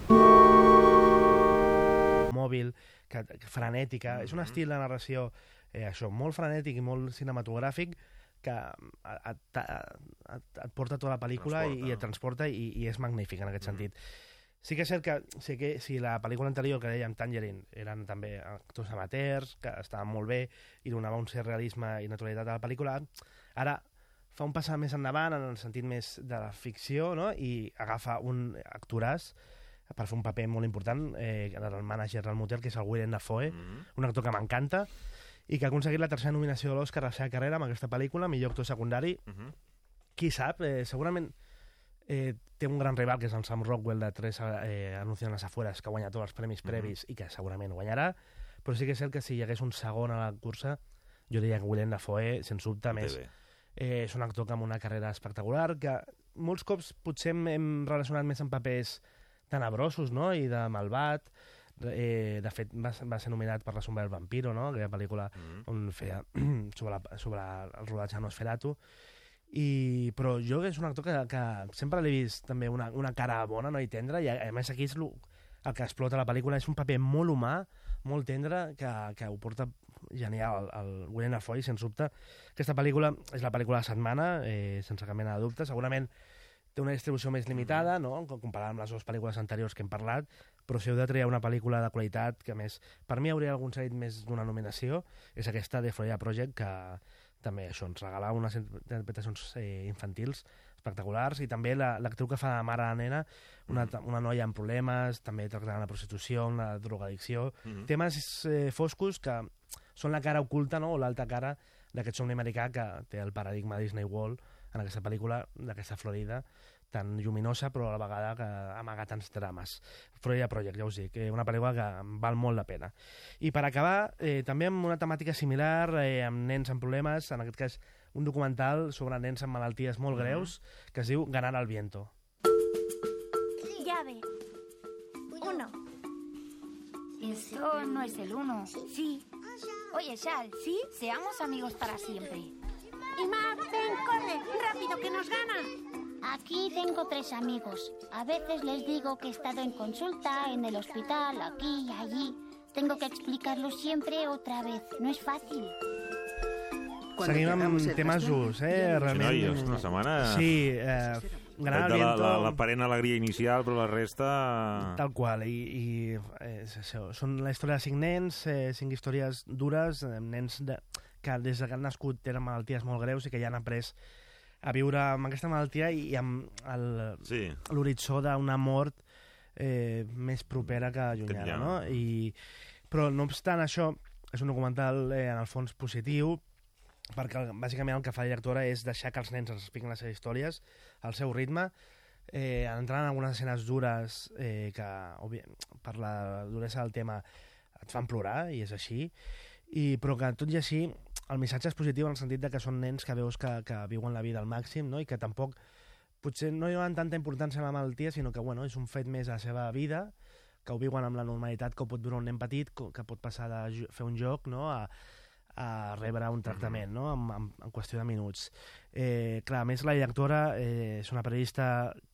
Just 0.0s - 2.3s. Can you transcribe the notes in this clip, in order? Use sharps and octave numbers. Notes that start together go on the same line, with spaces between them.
D#3 A3 F#4 G4 C#6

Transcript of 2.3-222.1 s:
mòbil, que, que frenètica, és un estil de narració eh, això, molt frenètic i molt cinematogràfic, que et, et, et, et porta tota la pel·lícula Transporta, i, i et transporta i, i és magnífic en aquest sentit. Sí que és cert que, sí que si la pel·lícula anterior que dèiem Tangerine eren també actors amateurs, que estaven molt bé i donava un cert realisme i naturalitat a la pel·lícula, ara fa un pas més endavant en el sentit més de la ficció no? i agafa un actoràs per fer un paper molt important eh, el mànager del motel, que és el Willem Dafoe, un actor que m'encanta i que ha aconseguit la tercera nominació de l'Oscar a la seva carrera amb aquesta pel·lícula, millor actor secundari. Mhm. Qui sap, eh, segurament eh, té un gran rival, que és el Sam Rockwell de Tres eh, Anuncios en les afueres, que ha guanyat tots els premis previs i que segurament guanyarà, però sí que és cert que si hi hagués un segon a la cursa, jo diria que Willem Dafoe, sens dubte, més, bé. Eh, és un actor que amb una carrera espectacular, que molts cops potser hem, hem relacionat més amb papers tenebrosos, no?, i de malvat, eh, de fet va, va ser nominat per La sombra del vampiro, no?, aquella pel·lícula Mhm. on feia sobre, la, sobre el rodatge de Nosferatu, i, però jo és un actor que, que sempre l'he vist també una, una cara bona no? i tendra, i a, a més aquí és lo, el que explota la pel·lícula, és un paper molt humà, molt tendre, que, que ho porta genial el, el Willem Dafoe, sens dubte. Aquesta pel·lícula és la pel·lícula de la setmana, eh, sense cap mena de dubte, segurament té una distribució més limitada, no? comparada amb les dues pel·lícules anteriors que hem parlat, però si heu de triar una pel·lícula de qualitat que, a més, per mi hauria algun seguit més d'una nominació, és aquesta de Florida Project, que també això ens regala unes interpretacions eh, infantils espectaculars i també la- l'actriu que fa de mare de la nena, una, una noia amb problemes, també tractant la prostitució, la drogadicció, Mhm. temes eh, foscos que són la cara oculta no? o l'alta cara d'aquest somni americà que té el paradigma Disney World en aquesta pel·lícula d'aquesta Florida tan lluminosa però a la vegada que amaga tants drames. Florida Project, ja us dic, eh, una pel·lícula que val molt la pena. I per acabar, eh, també amb una temàtica similar, eh, amb nens amb problemes, en aquest cas un documental sobre nens amb malalties molt greus, que es diu Ganar al viento. Llave. Uno. Eso no es el uno. Sí. Oye, Shal, ¿sí? Seamos amigos para siempre. Imad, ven, corre, rápido, que nos gana. Aquí tengo tres amigos. A veces les digo que he estado en consulta, en el hospital, aquí y allí. Tengo que explicarlo siempre otra vez. No es fácil. Cuando Seguim amb us, eh? Realment... Sí, noi, una setmana- Sí, eh, gran de la, aliento... la, la parent alegria inicial, però la resta... Tal qual, i, i és això, són la història de cinc nens, eh, cinc històries dures, eh, nens de, que des de que han nascut tenen malalties molt greus i que ja han après a viure amb aquesta malaltia i, amb el- Sí. l'horitzó d'una mort eh, més propera que llunyana. no? I, però, no obstant això, és un documental eh, en el fons positiu, perquè bàsicament el que fa la directora és deixar que els nens ens expliquin les seves històries al seu ritme, eh, entrant en algunes escenes dures eh, que, òbvia, per la duresa del tema, et fan plorar, i és així, i, però que tot i així el missatge és positiu en el sentit de que són nens que veus que, que viuen la vida al màxim no? i que tampoc potser no hi donen tanta importància a la malaltia, sinó que bueno, és un fet més a la seva vida, que ho viuen amb la normalitat que ho pot viure un nen petit, que pot passar de fer un joc no? a, a rebre un tractament no? en, en, en qüestió de minuts. Eh, clar, a més, la directora eh, és una periodista